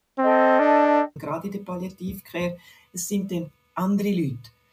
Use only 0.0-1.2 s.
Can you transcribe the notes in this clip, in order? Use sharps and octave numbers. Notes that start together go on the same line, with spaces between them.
C4 A4 D#5 G5
D4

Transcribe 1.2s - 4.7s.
gerade in der Palliativcare. Es sind dann andere Leute,